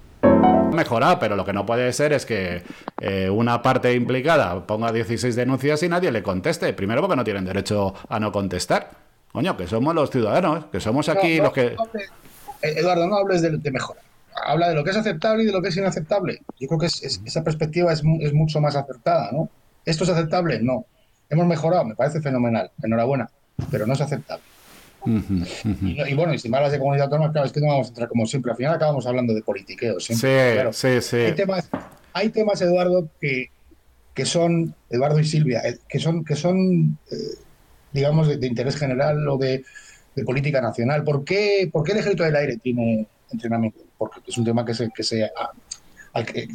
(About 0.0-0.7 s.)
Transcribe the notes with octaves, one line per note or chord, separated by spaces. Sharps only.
F#2 E3 A3 C4 C#5
F#5
E5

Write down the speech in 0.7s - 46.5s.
mejorado, pero lo que no puede ser es que eh, una parte implicada ponga 16 denuncias y nadie le conteste. Primero porque no tienen derecho a no contestar. Coño, que somos los ciudadanos, que somos aquí los que... Eduardo, no hables de, de mejora. Habla de lo que es aceptable y de lo que es inaceptable. Yo creo que esa perspectiva es, es mucho más acertada, ¿no? ¿Esto es aceptable? No. Hemos mejorado, me parece fenomenal. Enhorabuena, pero no es aceptable y, bueno, y si me hablas de comunidad autónoma, claro, es que no vamos a entrar como siempre. Al final acabamos hablando de politiqueo. sí, sí, sí. Hay temas, hay temas Eduardo, que, que son, Eduardo y Silvia, eh, que son, que son eh, digamos, de, interés general o de, política nacional. ¿Por qué, ¿Por qué el ejército del aire tiene entrenamiento? Porque es un tema que se, que se, al, que,